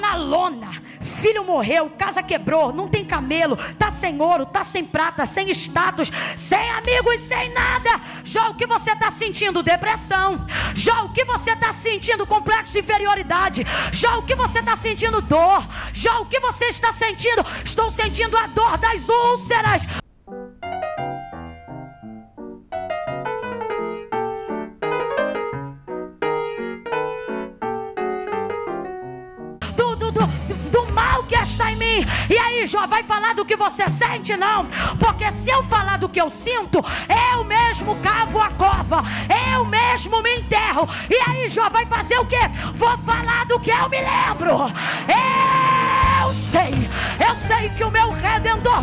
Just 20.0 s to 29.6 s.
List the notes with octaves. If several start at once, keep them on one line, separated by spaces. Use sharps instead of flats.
G3 B3
F#2 F5
F#5
D#5 F5
C#3 F#3 B3 D#4 F5 G5
E2
C3 D#3
A2
F#3 A#3 D4
F#2 E5 F#5
D#5 F5
C#3 F#3 B3 D#5 F5
A4 B4
G#2 B4
A#4
A4
G#4 A#4
F3 A3
A#2 G4 A4
F#3 A3 D4
D#3 G#4 A#4
B4
G#4 A#4
C#5
G#3 C4 D#4 C5 D5
G#4 A#4
C#3
F#3 B3 D#4
D#3 G#4 A#4
F#3 A#3
A#4
D#3 A4 B4
F#3 A3 C#4
A#2 G4 A4
F#3 A3 C#4 F#4 G#4
G#4
G2 G4 A4
G#4 A#4
E3 G#3 C#4 F4 G4
F#4
C3
D#3 F#3 A#3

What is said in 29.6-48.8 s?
do, do, do, do mal que está em mim. E aí, Jó, vai falar do que você sente? Não, porque se eu falar do que eu sinto, eu mesmo cavo a cova eu mesmo me enterro. E aí, Jó vai fazer o que? Vou falar do que eu me lembro. Eu sei, eu sei que o meu redentor